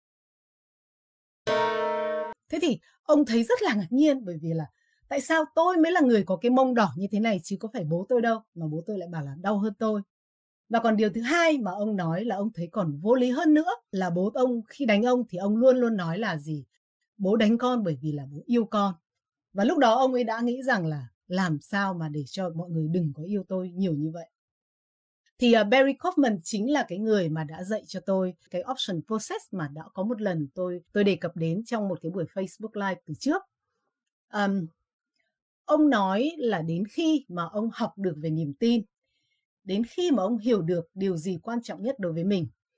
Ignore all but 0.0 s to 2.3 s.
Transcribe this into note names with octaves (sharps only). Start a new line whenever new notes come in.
A3 D#4 F4 A#4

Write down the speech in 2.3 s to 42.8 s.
Thế thì ông thấy rất là ngạc nhiên bởi vì là tại sao tôi mới là người có cái mông đỏ như thế này chứ có phải bố tôi đâu mà bố tôi lại bảo là đau hơn tôi. Và còn điều thứ hai mà ông nói là ông thấy còn vô lý hơn nữa là bố ông khi đánh ông thì ông luôn luôn nói là gì? Bố đánh con bởi vì là bố yêu con. Và lúc đó ông ấy đã nghĩ rằng là làm sao mà để cho mọi người đừng có yêu tôi nhiều như vậy. Thì uh, Barry Kaufman chính là cái người mà đã dạy cho tôi cái option process mà đã có một lần tôi tôi đề cập đến trong một cái buổi Facebook Live từ trước. Um, ông nói là đến khi mà ông học được về niềm tin đến khi mà ông hiểu được điều gì quan trọng nhất đối với mình,